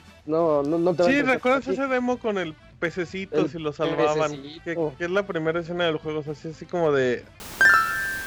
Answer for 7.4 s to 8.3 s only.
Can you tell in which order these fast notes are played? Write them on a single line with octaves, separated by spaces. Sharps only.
G6 A6 F6 E6